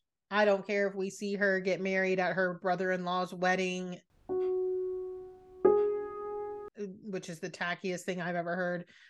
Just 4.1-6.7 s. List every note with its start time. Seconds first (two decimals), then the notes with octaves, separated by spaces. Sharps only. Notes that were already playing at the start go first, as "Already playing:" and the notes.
4.29 F#4
5.65 G#4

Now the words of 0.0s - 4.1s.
I don't care if we see her get married at her brother in law's wedding,